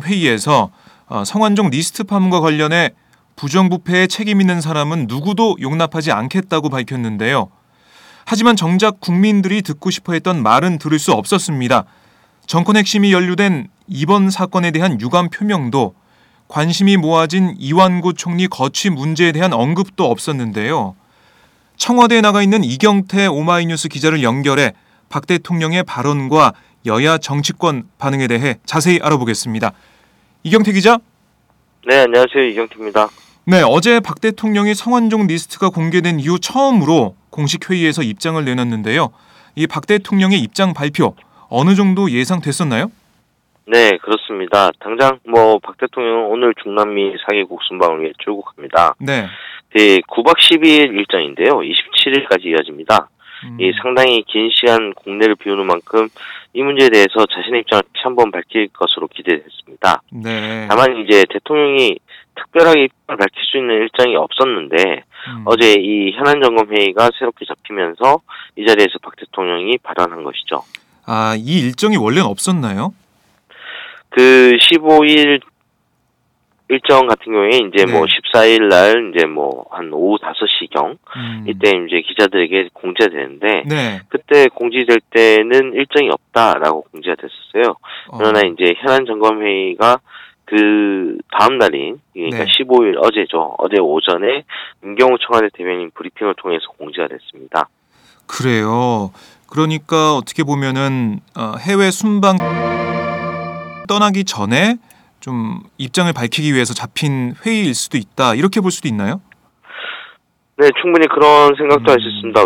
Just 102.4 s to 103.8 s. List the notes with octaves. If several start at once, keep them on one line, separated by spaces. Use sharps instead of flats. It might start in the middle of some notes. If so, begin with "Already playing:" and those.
Already playing: F2 E3 A#3 F4 D5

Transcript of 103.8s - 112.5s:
떠나기 전에 좀 입장을 밝히기 위해서 잡힌 회의일 수도 있다. 이렇게 볼 수도 있나요? 네, 충분히 그런 생각도 할수 음. 있습니다.